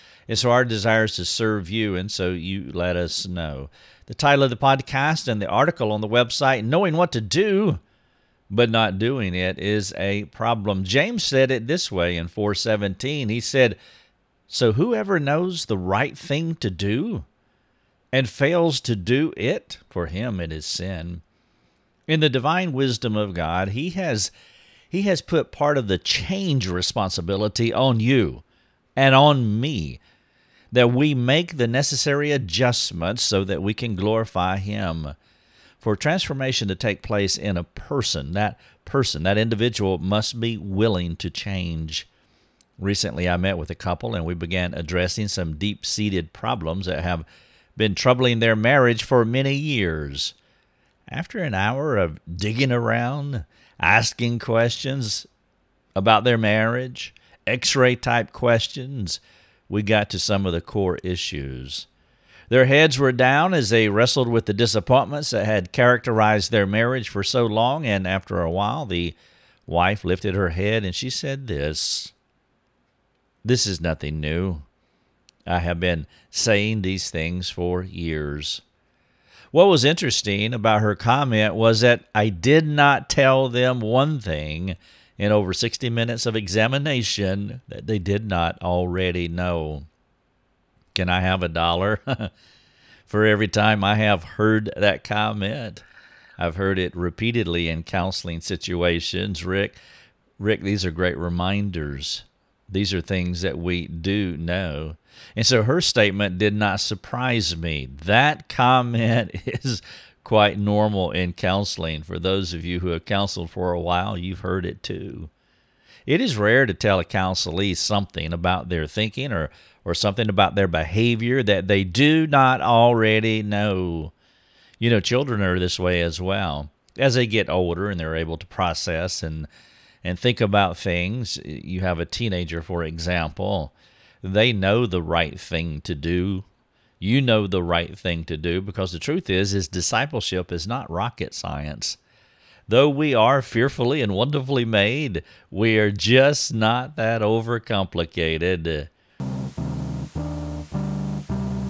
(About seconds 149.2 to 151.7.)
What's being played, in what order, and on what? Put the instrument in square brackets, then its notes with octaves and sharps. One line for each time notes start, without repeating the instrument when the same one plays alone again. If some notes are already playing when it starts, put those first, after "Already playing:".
Already playing: [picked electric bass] D2 C3 G3
D2 C3 D#3 G3
D#2 D#3 B3 D4
D2 D3 G3
D2 C3 G3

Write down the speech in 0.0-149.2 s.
And so our desire is to serve you, and so you let us know. The title of the podcast and the article on the website, Knowing What to Do but Not Doing It, is a problem. James said it this way in 417. He said, So whoever knows the right thing to do and fails to do it, for him it is sin. In the divine wisdom of God, he has he has put part of the change responsibility on you and on me that we make the necessary adjustments so that we can glorify Him. For transformation to take place in a person, that person, that individual must be willing to change. Recently, I met with a couple and we began addressing some deep seated problems that have been troubling their marriage for many years. After an hour of digging around, asking questions about their marriage, x ray type questions, we got to some of the core issues. Their heads were down as they wrestled with the disappointments that had characterized their marriage for so long, and after a while, the wife lifted her head and she said this This is nothing new. I have been saying these things for years. What was interesting about her comment was that I did not tell them one thing in over 60 minutes of examination that they did not already know. Can I have a dollar for every time I have heard that comment? I've heard it repeatedly in counseling situations. Rick, Rick, these are great reminders. These are things that we do know. And so her statement did not surprise me. That comment is quite normal in counseling. For those of you who have counseled for a while, you've heard it too. It is rare to tell a counselee something about their thinking or, or something about their behavior that they do not already know. You know, children are this way as well. As they get older and they're able to process and and think about things, you have a teenager, for example, they know the right thing to do. You know the right thing to do because the truth is, is discipleship is not rocket science. Though we are fearfully and wonderfully made, we are just not that overcomplicated.